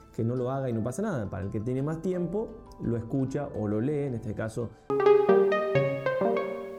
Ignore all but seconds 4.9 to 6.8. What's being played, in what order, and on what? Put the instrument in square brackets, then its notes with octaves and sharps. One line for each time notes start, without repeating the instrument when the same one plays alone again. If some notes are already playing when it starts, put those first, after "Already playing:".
Already playing: [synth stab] C#3 G#4
G4
G#4
G3 A#3 G4
D#5
C#3 C#5
C5
G3 A#3
C#5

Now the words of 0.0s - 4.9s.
que, no lo haga y no pasa nada. Para el que tiene más tiempo, lo escucha o lo lee. En este caso,